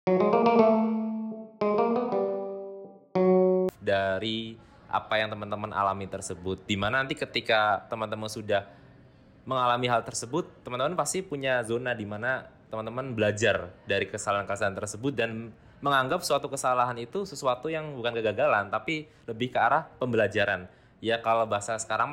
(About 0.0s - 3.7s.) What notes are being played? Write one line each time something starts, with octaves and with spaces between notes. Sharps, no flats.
F#3
G#3
A#3
A#3
A3
G#3
A#3
B3
G3
F#3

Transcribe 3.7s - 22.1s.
dari apa yang teman-teman alami tersebut. Di mana nanti ketika teman-teman sudah mengalami hal tersebut, teman-teman pasti punya zona di mana teman-teman belajar dari kesalahan-kesalahan tersebut dan menganggap suatu kesalahan itu sesuatu yang bukan kegagalan tapi lebih ke arah pembelajaran. Ya kalau bahasa sekarang